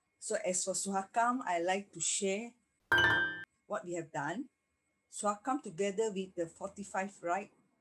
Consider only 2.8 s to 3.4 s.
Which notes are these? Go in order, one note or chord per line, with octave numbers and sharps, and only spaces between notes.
G6
F#7
A6
G6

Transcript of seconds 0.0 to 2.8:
So as for SUHAKAM, I like to share